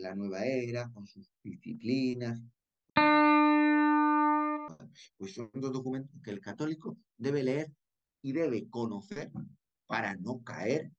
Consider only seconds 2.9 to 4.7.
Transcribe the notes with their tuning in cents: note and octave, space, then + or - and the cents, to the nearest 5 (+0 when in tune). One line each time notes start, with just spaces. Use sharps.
D4 +35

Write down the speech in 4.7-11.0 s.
pues son dos documentos que el católico debe leer y debe conocer para no caer